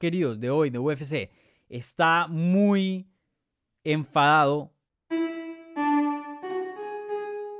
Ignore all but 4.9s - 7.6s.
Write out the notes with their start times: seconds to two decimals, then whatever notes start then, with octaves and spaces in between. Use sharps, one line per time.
5.11 E4
5.76 D4
6.43 F#4
6.76 G#4
7.09 G#4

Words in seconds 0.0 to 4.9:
queridos de hoy, de UFC, está muy enfadado